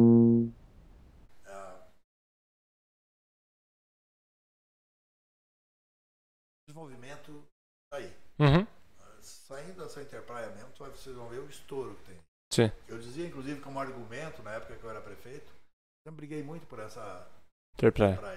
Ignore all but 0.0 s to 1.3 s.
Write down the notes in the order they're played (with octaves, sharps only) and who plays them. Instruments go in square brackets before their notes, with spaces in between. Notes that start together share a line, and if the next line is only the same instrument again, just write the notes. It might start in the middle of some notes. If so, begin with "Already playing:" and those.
Already playing: [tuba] A#2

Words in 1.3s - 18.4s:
É, desenvolvimento tá aí. Uhum. Saindo dessa Enterpraia mesmo, vocês vão ver o estouro que tem. Sim. Eu dizia, inclusive, como argumento, na época que eu era prefeito, sempre briguei muito por essa Ter praia.